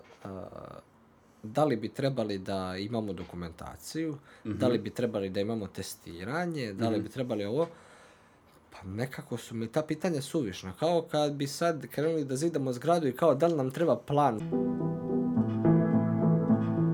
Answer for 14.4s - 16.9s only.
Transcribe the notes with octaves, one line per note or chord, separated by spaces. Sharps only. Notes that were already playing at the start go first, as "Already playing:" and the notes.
Already playing: E3
G3 B3
E3
G3 B3
A2
E3 A3 E4
A2
E3 A3 E4
A2
E3